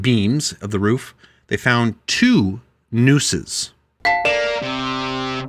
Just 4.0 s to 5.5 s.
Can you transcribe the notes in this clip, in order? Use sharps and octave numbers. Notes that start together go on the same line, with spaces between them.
F5 A5 B6
A#3 D5 E7
C3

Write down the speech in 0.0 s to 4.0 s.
beams of the roof, they found two nooses